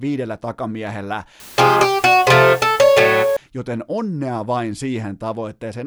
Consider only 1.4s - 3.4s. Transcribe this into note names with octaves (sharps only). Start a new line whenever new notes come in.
C3 F3 G#3 G4
G4
F#4
C3 F3 A3
A4
C#5
A2 F#3 A3